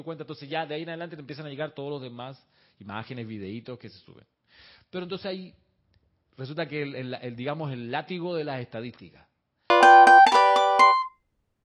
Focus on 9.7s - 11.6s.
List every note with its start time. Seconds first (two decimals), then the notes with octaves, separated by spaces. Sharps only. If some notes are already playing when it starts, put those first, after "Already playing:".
Already playing: F4 B4 D5
9.83 G5
10.07 G5
10.26 A5
10.32 G4 B4 D5 B5
10.56 D6
10.79 C6